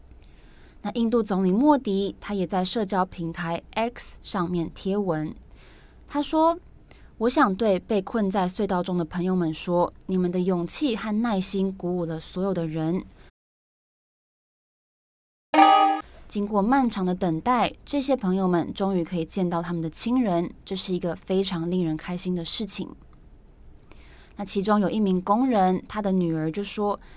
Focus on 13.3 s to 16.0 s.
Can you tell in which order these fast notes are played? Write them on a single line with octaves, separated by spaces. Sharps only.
D#4 G4 G#4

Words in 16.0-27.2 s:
经过漫长的等待，这些朋友们终于可以见到他们的亲人，这是一个非常令人开心的事情。那其中有一名工人，他的女儿就说，